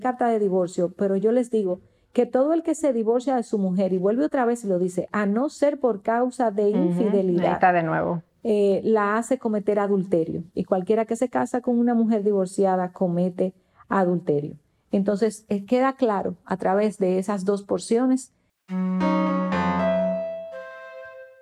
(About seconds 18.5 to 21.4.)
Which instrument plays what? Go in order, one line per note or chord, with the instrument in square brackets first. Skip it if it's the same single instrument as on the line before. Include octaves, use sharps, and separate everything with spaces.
[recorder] F#3
[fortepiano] C#4 D#4
C#4
F2
E5
[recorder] C5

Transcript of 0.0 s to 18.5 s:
carta de divorcio, pero yo les digo que todo el que se divorcia de su mujer y vuelve otra vez y lo dice, a no ser por causa de infidelidad, está de nuevo. Eh, la hace cometer adulterio. Y cualquiera que se casa con una mujer divorciada comete adulterio. Entonces, eh, queda claro a través de esas dos porciones